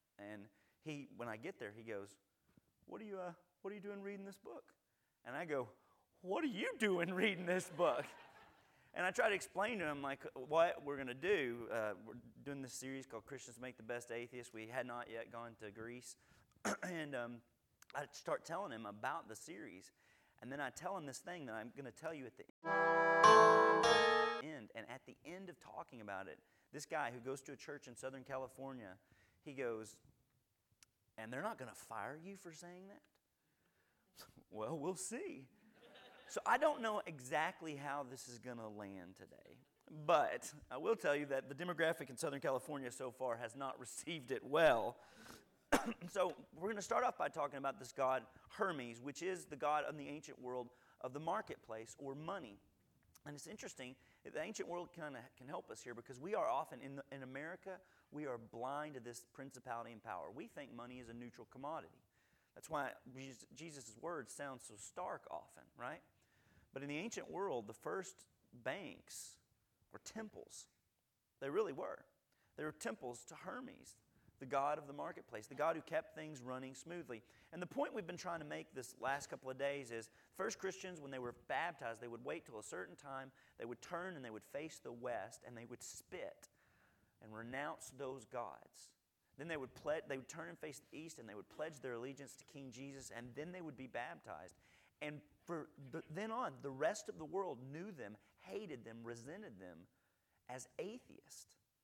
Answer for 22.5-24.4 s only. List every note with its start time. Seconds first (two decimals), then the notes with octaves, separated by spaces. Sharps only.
22.65 E3 G3 E4
23.24 A3 C6
23.84 A#3 A4 D#5 G#5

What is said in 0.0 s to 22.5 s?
And he, when I get there, he goes, What are you, uh, what are you doing reading this book? And I go, What are you doing reading this book? And I try to explain to him like what we're going to do. Uh, we're doing this series called Christians Make the Best Atheists. We had not yet gone to Greece, and um, I start telling him about the series, and then I tell him this thing that I'm going to tell you at the